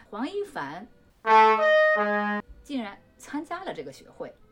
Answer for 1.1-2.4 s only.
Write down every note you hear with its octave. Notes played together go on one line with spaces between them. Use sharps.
A3
D#5
G#3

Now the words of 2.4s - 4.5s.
竟然参加了这个学会，